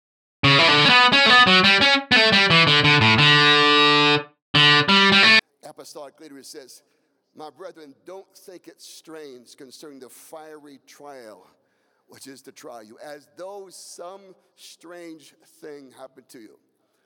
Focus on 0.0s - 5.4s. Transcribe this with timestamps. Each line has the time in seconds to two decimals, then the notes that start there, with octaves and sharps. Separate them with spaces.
0.44 C#3
0.59 E3
0.68 D3
0.85 C#4
0.90 B3
1.13 C#4
1.26 A3
1.30 B3
1.47 F#3
1.64 G3
1.81 C#4
2.12 B3
2.16 A3
2.32 G3
2.50 E3
2.67 D3
2.84 D3
3.01 A2
3.18 D3
4.55 D3
4.89 G3
5.12 G3
5.23 A3